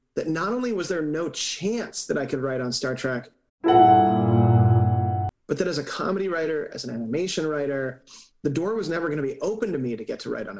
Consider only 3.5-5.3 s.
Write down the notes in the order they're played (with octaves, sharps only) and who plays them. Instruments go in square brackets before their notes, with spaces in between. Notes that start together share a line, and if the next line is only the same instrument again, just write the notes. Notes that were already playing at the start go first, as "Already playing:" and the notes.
[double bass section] G2 A#2 [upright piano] E4 A4 F#5